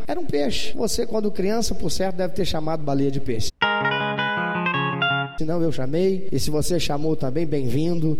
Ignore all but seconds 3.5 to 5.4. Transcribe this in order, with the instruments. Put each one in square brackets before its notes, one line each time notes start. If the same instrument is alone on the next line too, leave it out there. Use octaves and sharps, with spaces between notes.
[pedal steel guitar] G#3 A#4
C#3 A#4
B4
G#3
G#3 B4
F3
F3
C5
C#3 C#5
C#3
F5
C#3